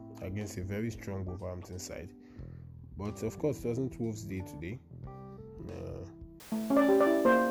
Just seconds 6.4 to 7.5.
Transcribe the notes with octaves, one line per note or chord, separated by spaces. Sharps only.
A3
C#4
D5
G4
D5
E4
A#3 C5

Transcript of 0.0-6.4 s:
against a very strong Wolverhampton side. But of course, it wasn't Wolves' day today. Uh,